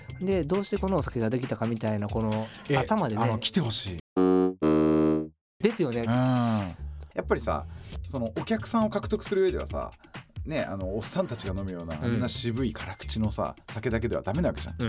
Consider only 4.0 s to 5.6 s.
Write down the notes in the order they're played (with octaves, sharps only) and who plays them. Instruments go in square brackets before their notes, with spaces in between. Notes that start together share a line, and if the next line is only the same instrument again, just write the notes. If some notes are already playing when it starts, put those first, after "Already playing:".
[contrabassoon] F#2
D#2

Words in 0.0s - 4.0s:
でどうしてこのお酒ができたかみたいなこのえ頭でね来てほしい。